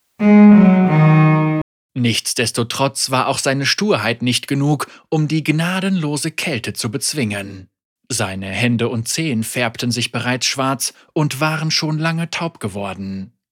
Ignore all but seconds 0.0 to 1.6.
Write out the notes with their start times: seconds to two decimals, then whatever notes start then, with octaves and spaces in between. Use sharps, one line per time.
0.20 G#3
0.53 F#3
0.87 D#3